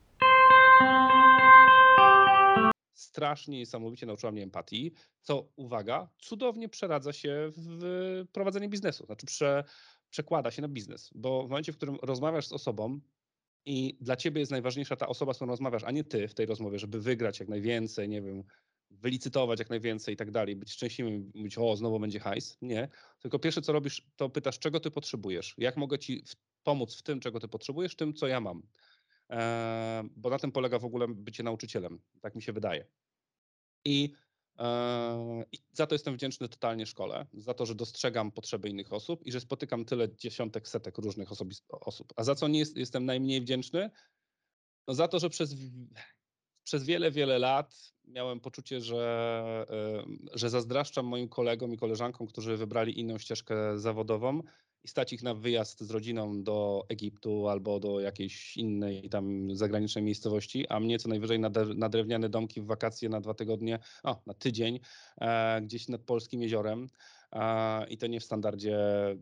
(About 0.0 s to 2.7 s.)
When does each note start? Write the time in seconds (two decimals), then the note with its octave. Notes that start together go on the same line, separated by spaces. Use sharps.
0.22 C5
0.50 C5
0.80 C4
1.10 C5
1.39 C5
1.68 C5
1.98 G4
2.27 G4
2.56 A3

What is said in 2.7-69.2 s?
Strasznie niesamowicie nauczyła mnie empatii, co, uwaga, cudownie przeradza się w prowadzenie biznesu. Znaczy prze, przekłada się na biznes, bo w momencie, w którym rozmawiasz z osobą, i dla ciebie jest najważniejsza ta osoba, z którą rozmawiasz, a nie ty w tej rozmowie, żeby wygrać jak najwięcej, nie wiem, wylicytować jak najwięcej i tak dalej, być szczęśliwym, mówić, o, znowu będzie hajs. Nie. Tylko pierwsze, co robisz, to pytasz, czego ty potrzebujesz, jak mogę ci w, pomóc w tym, czego ty potrzebujesz, tym, co ja mam. Bo na tym polega w ogóle bycie nauczycielem, tak mi się wydaje. I I za to jestem wdzięczny totalnie szkole, za to, że dostrzegam potrzeby innych osób i że spotykam tyle dziesiątek, setek różnych osób. A za co nie jest, jestem najmniej wdzięczny? No za to, że przez, przez wiele, wiele lat miałem poczucie, że, że zazdraszczam moim kolegom i koleżankom, którzy wybrali inną ścieżkę zawodową i stać ich na wyjazd z rodziną do Egiptu albo do jakiejś innej tam zagranicznej miejscowości, a mnie co najwyżej na, na drewniane domki w wakacje na dwa tygodnie, o, na tydzień, e, gdzieś nad polskim jeziorem e, i to nie w standardzie